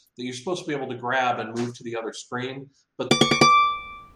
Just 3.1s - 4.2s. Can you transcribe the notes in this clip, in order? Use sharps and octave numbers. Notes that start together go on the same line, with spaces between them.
D6
C#6
D6
D6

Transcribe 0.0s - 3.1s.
that you're supposed to be able to grab and move to the other screen, but